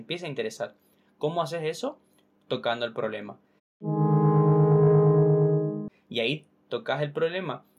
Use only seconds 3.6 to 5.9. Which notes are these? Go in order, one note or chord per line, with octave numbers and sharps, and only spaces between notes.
D3 D#3 G#3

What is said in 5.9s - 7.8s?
Y ahí tocas el problema